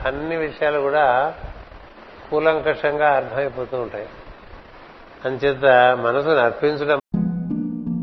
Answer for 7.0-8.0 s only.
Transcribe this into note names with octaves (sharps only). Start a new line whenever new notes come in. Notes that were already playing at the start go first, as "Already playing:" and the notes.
F3 G#3 B3
F3 A#3 D4
F3 A#3